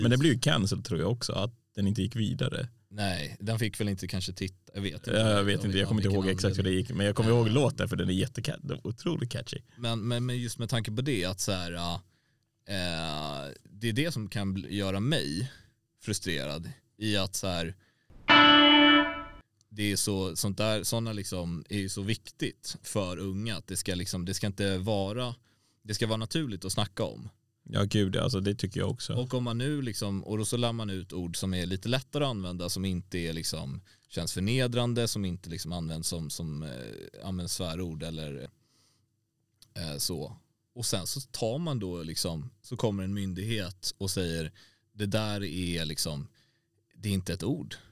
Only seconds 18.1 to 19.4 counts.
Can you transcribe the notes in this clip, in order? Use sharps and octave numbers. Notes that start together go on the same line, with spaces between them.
D4 E4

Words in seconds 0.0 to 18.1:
Men det blev ju cancel tror jag också, att den inte gick vidare. Nej, den fick väl inte kanske titta, jag vet inte. Jag vet inte, jag kommer inte ihåg exakt hur det gick, men jag kommer ihåg låten för den är är otroligt catchy. Men, men, men just med tanke på det att så här, eh, det är det som kan göra mig frustrerad i att så här,